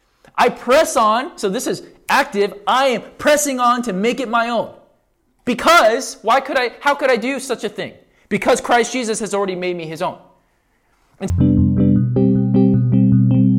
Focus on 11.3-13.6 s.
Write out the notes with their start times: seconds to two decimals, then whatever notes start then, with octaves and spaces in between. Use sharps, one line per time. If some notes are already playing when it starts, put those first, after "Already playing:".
Already playing: F2
11.38 C3 G3 B3 D4
11.57 F2
11.77 C3 G3 B3 D4
11.96 B2
12.16 G3 C4 G4
12.35 B2
12.54 G3 C4 G4
12.74 B2
12.92 G3 C4
13.12 B2
13.31 G3 C4